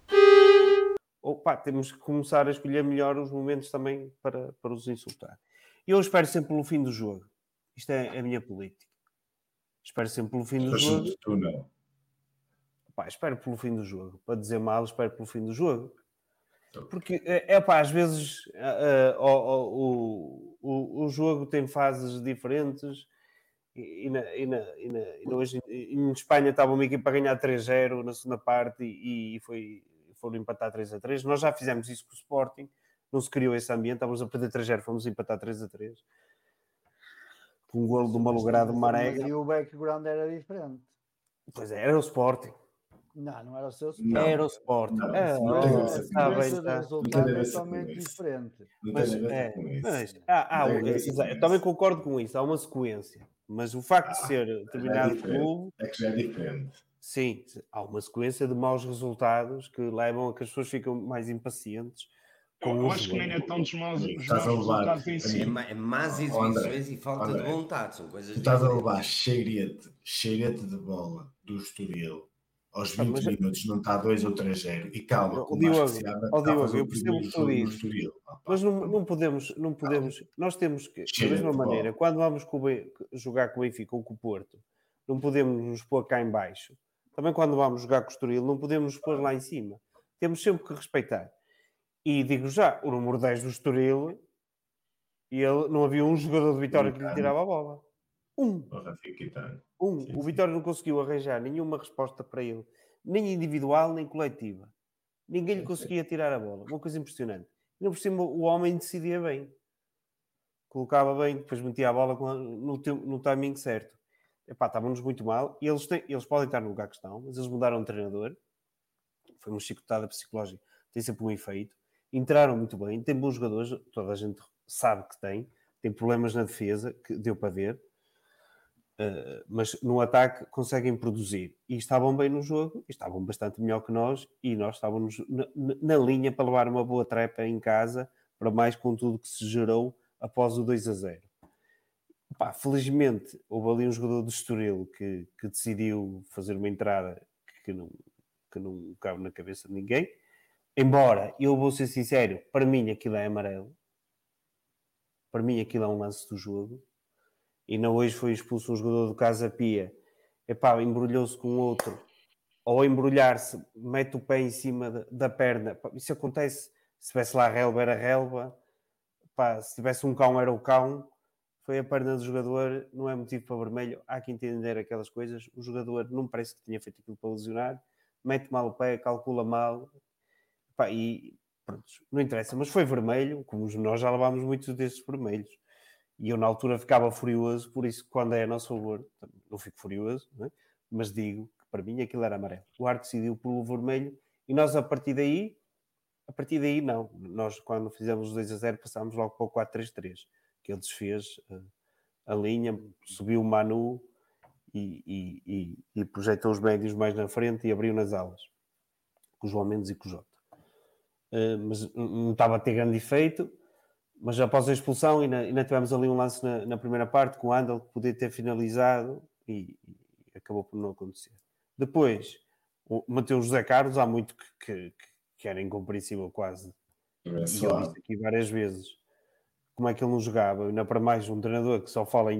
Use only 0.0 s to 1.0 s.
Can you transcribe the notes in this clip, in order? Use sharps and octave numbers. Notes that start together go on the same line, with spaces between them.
G4 G#4